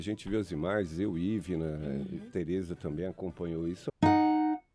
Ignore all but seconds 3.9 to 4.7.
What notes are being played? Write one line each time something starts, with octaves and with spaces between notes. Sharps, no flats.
D#4 F#5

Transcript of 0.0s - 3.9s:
A gente viu as imagens, eu, Ivna, uhum. Tereza também acompanhou isso.